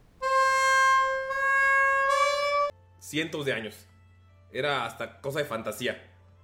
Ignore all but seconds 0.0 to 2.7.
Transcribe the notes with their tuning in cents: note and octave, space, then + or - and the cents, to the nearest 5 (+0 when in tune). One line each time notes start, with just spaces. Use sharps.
C5 +25
C#5 -30
D5 -30